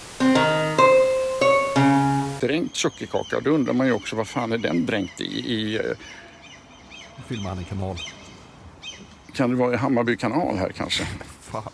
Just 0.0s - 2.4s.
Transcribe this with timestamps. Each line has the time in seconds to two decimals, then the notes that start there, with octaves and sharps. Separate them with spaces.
0.20 C4
0.35 D#3
0.78 C5
1.41 C#5
1.76 C#3